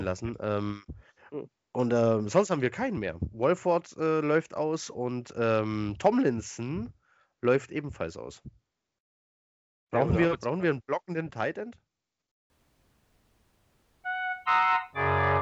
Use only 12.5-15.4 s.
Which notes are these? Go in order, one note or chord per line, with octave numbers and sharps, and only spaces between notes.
F#5
F#5 A#5 C6 D#6 E6
F#2 C#3 G#4 D5 D6